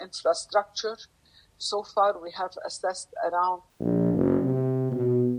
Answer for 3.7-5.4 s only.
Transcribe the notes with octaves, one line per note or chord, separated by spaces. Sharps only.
A#1
F#1
C3
B2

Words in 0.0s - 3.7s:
infrastructure. So far, we have assessed around